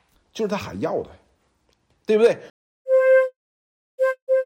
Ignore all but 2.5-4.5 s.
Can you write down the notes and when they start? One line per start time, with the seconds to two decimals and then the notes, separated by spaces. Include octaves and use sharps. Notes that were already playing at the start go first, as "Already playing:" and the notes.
2.88 C5
4.00 C5
4.29 C5